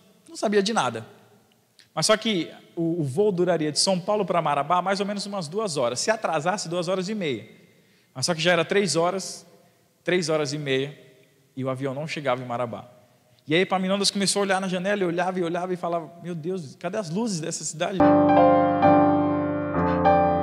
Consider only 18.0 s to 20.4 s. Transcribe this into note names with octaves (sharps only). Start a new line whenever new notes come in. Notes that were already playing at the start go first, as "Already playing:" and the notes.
Already playing: G2 D3 F3 D5 G5
G5
C5 F5
G2 D3 F3 D5 G5
F2 D3 F3
D5 G5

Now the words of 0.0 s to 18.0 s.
não sabia de nada. Mas só que o, o voo duraria de São Paulo para Marabá mais ou menos umas duas horas. Se atrasasse, duas horas e meia. Mas só que já era três horas, três horas e meia, e o avião não chegava em Marabá. E aí Epaminondas começou a olhar na janela, e olhava e olhava e falava: Meu Deus, cadê as luzes dessa cidade?